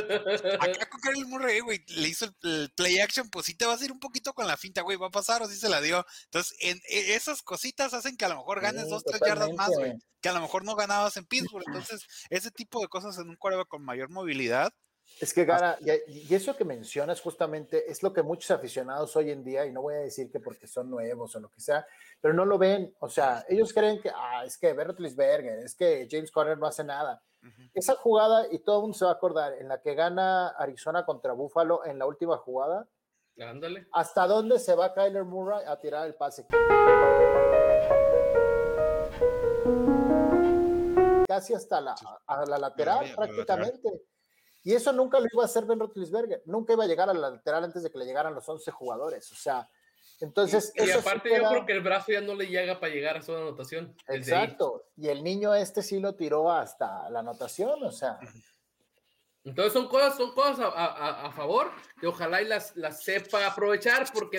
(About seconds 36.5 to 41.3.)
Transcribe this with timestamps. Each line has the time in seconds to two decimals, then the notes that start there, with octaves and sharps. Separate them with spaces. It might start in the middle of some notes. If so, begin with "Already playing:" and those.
36.53 A#4
36.70 G#4
36.87 B4
37.02 C#5
37.20 B4
37.35 C#5
37.52 D#5
37.69 D#5
37.90 C#5
38.12 B4
38.35 A#4
38.77 D#5
39.21 B4
39.43 A#4
39.65 B3
39.87 C#4
40.10 D#4
40.32 F4
40.97 F#4